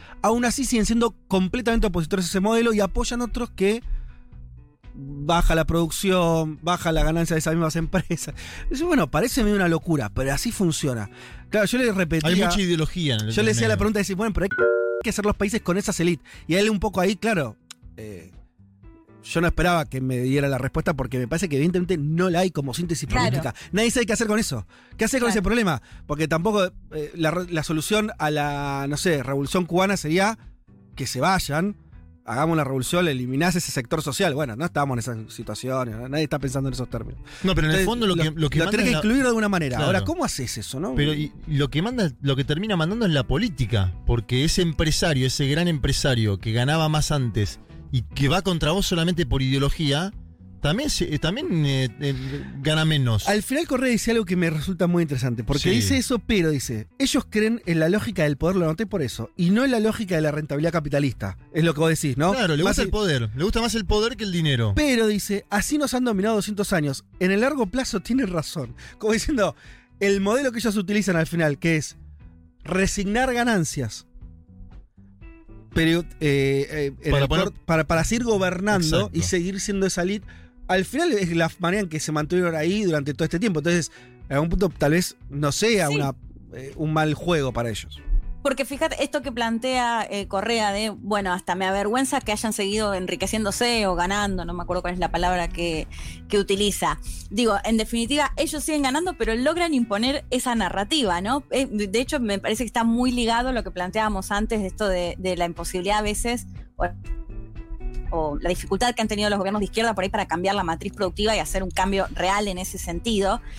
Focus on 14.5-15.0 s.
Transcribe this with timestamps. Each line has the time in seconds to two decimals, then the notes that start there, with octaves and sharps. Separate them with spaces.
14.51 F#6
14.58 F#4 A#4 D5 F6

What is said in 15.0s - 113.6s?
que hacer los países con esa elite. Y a él un poco ahí, claro, eh, yo no esperaba que me diera la respuesta porque me parece que evidentemente no la hay como síntesis Claro. política. Nadie sabe qué hacer con eso. ¿Qué hacer con ese problema? Porque tampoco eh, la, solución a la, no sé, revolución cubana sería que se vayan, hagamos la revolución, eliminás ese sector social. Bueno, no estamos en esas situaciones, ¿no? nadie está pensando en esos términos. No, pero en el fondo lo que, lo que lo manda tenés es que la- incluir de alguna manera. Claro. Ahora, ¿cómo haces eso, no? Pero y lo que manda, lo que termina mandando es la política, porque ese empresario, ese gran empresario que ganaba más antes y que va contra vos solamente por ideología, también eh, también eh, eh, gana menos. Al final Correa dice algo que me resulta muy interesante, porque Sí. dice eso, pero dice, ellos creen en la lógica del poder, lo noté por eso, y no en la lógica de la rentabilidad capitalista, es lo que vos decís, ¿no? Claro, le Más gusta el poder, le gusta más el poder que el dinero. Pero dice, así nos han dominado 200 años, en el largo plazo tienen razón, como diciendo, el modelo que ellos utilizan al final, que es resignar ganancias, pero, eh, eh, en Para el poner- para, para seguir gobernando Exacto. y seguir siendo esa elite, al final es la manera en que se mantuvieron ahí durante todo este tiempo. Entonces, en algún punto tal vez no sea Sí. una, eh, un mal juego para ellos. Porque fíjate, esto que plantea eh, Correa de, bueno, hasta me avergüenza que hayan seguido enriqueciéndose o ganando, no me acuerdo cuál es la palabra que, que utiliza. Digo, en definitiva, ellos siguen ganando, pero logran imponer esa narrativa, ¿no? Eh, de hecho, me parece que está muy ligado a lo que planteábamos antes de esto de, de la imposibilidad a veces, o, o la dificultad que han tenido los gobiernos de izquierda por ahí para cambiar la matriz productiva y hacer un cambio real en ese sentido,